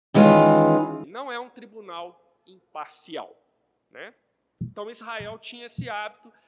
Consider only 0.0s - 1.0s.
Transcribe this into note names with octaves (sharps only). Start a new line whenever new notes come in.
D#3 E3 G#3 C#4 F4